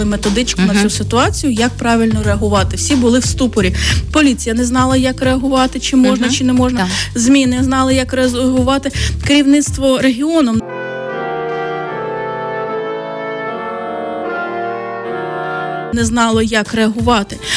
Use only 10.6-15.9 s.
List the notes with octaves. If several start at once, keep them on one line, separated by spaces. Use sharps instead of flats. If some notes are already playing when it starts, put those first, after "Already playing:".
Already playing: C3 F3 A3
B4
D#3 F#3 A#3 G4
G4
C3 E3 A3 A4
C#3 E3 A3 A4
A2 F#3 A#3
D#4
A#2 G3 A#3 F4
F#4
D#3 F#3 A#3 F4
F4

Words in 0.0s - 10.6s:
методичку угу. на цю ситуацію, як правильно реагувати. Всі були в ступорі. Поліція не знала, як реагувати, чи можна, угу. чи не можна. Так. ЗМІ не знали, як реагувати. Керівництво регіоном